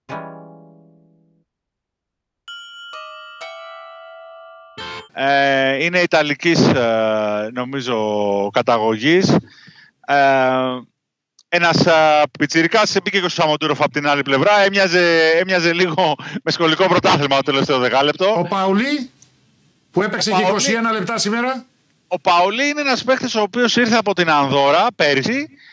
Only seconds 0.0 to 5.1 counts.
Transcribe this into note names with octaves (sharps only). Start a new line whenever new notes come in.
E3 G3 G#3 C#4 F4
F6 F#7
D#5 D6
E5 F#5 G5
A4 C5 G7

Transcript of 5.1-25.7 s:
Ε, είναι Ιταλικής ε, νομίζω καταγωγής. Ε, ένας ε, πιτσιρικάς μπήκε και ο Σαμοντούροφ από την άλλη πλευρά. Έμοιαζε, έμοιαζε λίγο με σχολικό πρωτάθλημα το τελευταίο δεκάλεπτο. Ο Παουλί που έπαιξε και 21 λεπτά σήμερα. Ο Παουλί είναι ένας παίχτης ο οποίος ήρθε από την Ανδώρα πέρυσι.